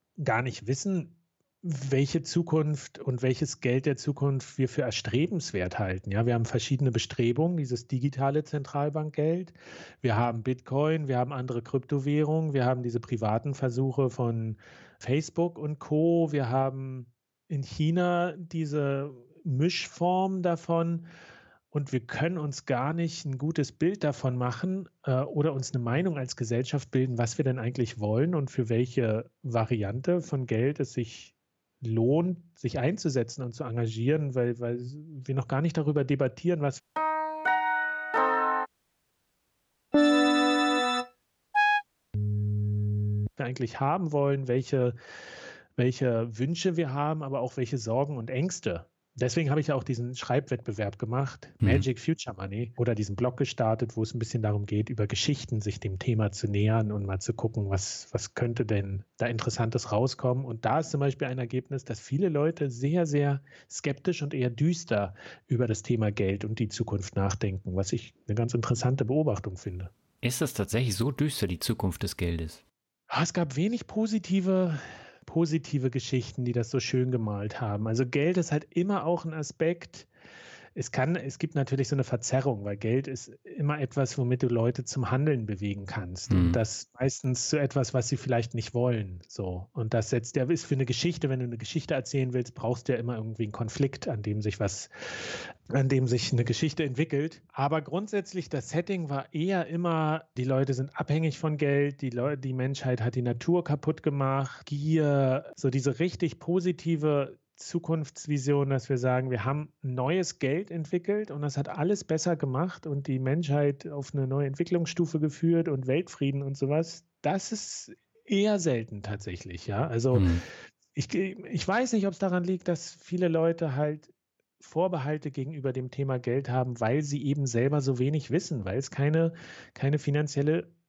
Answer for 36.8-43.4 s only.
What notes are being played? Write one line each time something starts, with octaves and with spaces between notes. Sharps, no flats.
D#4
F#5 A#5
C4 D#4 A4
B3 D4 E6 A6
G#5
G#2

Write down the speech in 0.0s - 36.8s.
gar nicht wissen, welche Zukunft und welches Geld der Zukunft wir für erstrebenswert halten. Ja, wir haben verschiedene Bestrebungen, dieses digitale Zentralbankgeld. Wir haben Bitcoin, wir haben andere Kryptowährungen, wir haben diese privaten Versuche von Facebook und Co. Wir haben in China diese Mischform davon. Und wir können uns gar nicht ein gutes Bild davon machen äh, oder uns eine Meinung als Gesellschaft bilden, was wir denn eigentlich wollen und für welche Variante von Geld es sich lohnt, sich einzusetzen und zu engagieren, weil, weil wir noch gar nicht darüber debattieren, was